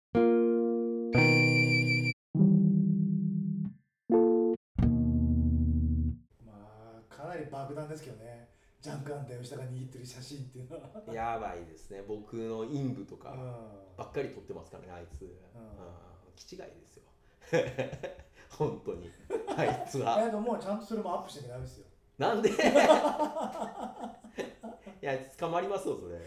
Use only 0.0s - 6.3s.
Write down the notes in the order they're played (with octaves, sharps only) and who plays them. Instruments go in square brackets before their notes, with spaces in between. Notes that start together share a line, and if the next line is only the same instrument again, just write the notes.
[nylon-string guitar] A#3 F4
[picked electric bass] B2 D#3 [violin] D7
[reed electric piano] D#3 E3 G3
A#3 F4 A4
[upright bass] D#2 B2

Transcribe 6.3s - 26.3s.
まあかなり爆弾ですけどね。ジャンクアンタ吉田が握ってる写真っていうのは。やばいですね。僕の陰部とかうん。ばっかり撮ってますからねあいつ、うん。ん。気違いですよ。本当に。あいつは。えでももうちゃんとそれもアップしなきゃダメですよ。なんで？いや捕まりますよそれ。